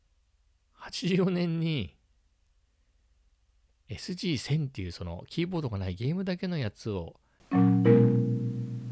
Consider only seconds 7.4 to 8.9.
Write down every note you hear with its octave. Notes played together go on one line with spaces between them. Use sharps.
A#2 F#3 C#4
B2 G#3 B3 E4 A#4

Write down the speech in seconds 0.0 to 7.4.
84年に SG1000 っていうそのキーボードがないゲームだけのやつを